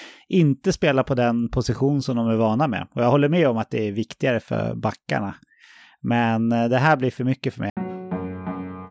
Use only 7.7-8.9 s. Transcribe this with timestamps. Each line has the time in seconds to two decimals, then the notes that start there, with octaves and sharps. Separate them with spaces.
7.77 F#3
8.11 F#2
8.47 F#2